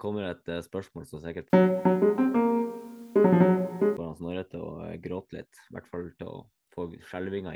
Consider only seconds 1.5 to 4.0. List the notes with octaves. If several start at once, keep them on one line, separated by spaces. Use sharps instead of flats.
F#3
F#3
G#3
C4
A#3
G#3
F#3
F3
F#3
G#3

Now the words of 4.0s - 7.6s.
får Snorre til å eh, gråte litt. I hvert fall til å få skjelvinga